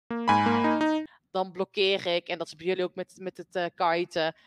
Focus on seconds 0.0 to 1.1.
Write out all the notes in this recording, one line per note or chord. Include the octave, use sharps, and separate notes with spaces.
A#3
G#2 G#5 B5
A#3
D#4
D#4